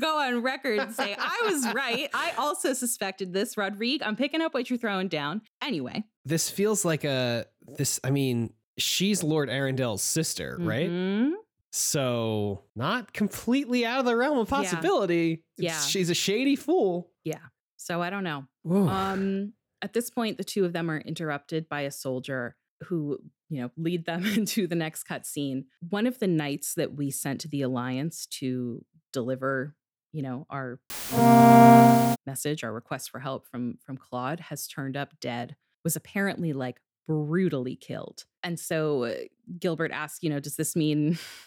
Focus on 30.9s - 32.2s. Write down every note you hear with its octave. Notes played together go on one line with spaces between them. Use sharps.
C3 A#3